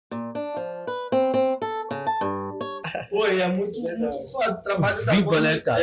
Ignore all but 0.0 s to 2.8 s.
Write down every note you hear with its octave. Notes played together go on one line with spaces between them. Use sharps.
A#2
D4
F3
B4
C4
C4
A4
C#3
A5
G2
C#5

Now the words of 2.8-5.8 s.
Pô, e é muito, muito foda. O trabalho da Viva, banda- né, cara?